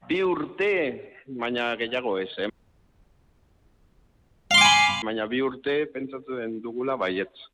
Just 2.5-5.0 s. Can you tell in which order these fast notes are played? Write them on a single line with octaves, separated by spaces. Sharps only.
F5 C6 D6 G#5 B5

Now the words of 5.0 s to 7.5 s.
baina bi urte pentsatu den dugula baiet.